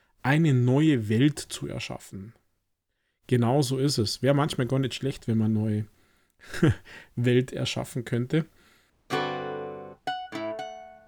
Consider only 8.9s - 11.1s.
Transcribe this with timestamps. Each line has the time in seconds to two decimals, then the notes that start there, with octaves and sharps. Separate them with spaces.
9.10 G2 D3 C4 F#4 A4 B4
10.07 F#5
10.32 A2 E4
10.59 F#5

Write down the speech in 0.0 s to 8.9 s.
eine neue Welt zu erschaffen. Genau so ist es. Wäre manchmal gar nicht schlecht, wenn man neue Welt erschaffen könnte.